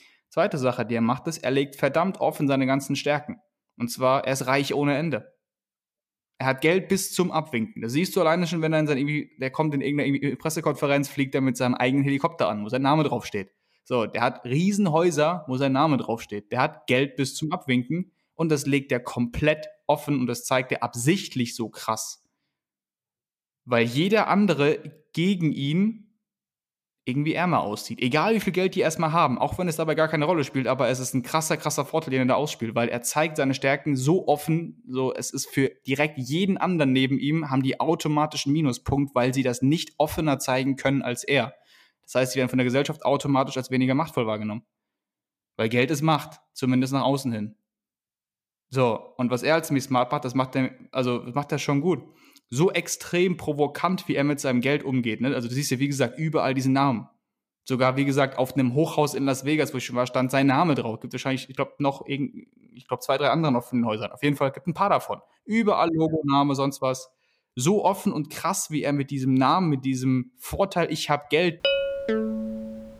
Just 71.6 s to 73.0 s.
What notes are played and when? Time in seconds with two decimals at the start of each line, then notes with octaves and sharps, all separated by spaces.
71.65 C#5
72.09 A3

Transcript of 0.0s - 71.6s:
Zweite Sache, die er macht, ist, er legt verdammt offen seine ganzen Stärken. Und zwar, er ist reich ohne Ende. Er hat Geld bis zum Abwinken. Das siehst du alleine schon, wenn er in sein der kommt in irgendeine Pressekonferenz, fliegt er mit seinem eigenen Helikopter an, wo sein Name draufsteht. So, der hat Riesenhäuser, wo sein Name draufsteht. Der hat Geld bis zum Abwinken und das legt er komplett offen und das zeigt er absichtlich so krass. Weil jeder andere gegen ihn irgendwie ärmer aussieht. Egal wie viel Geld die erstmal haben, auch wenn es dabei gar keine Rolle spielt, aber es ist ein krasser, krasser Vorteil, den er da ausspielt, weil er zeigt seine Stärken so offen, so es ist für direkt jeden anderen neben ihm, haben die automatischen Minuspunkt, weil sie das nicht offener zeigen können als er. Das heißt, sie werden von der Gesellschaft automatisch als weniger machtvoll wahrgenommen. Weil Geld ist Macht, zumindest nach außen hin. So, und was er als ziemlich smart macht, das macht er, also macht er schon gut so extrem provokant, wie er mit seinem Geld umgeht. Ne? Also du siehst ja, wie gesagt, überall diesen Namen. Sogar, wie gesagt, auf einem Hochhaus in Las Vegas, wo ich schon war, stand sein Name drauf. Gibt wahrscheinlich, ich glaube, noch ich glaube, zwei, drei andere noch von den Häusern. Auf jeden Fall gibt ein paar davon. Überall Logo, Name, sonst was. So offen und krass, wie er mit diesem Namen, mit diesem Vorteil, ich habe Geld,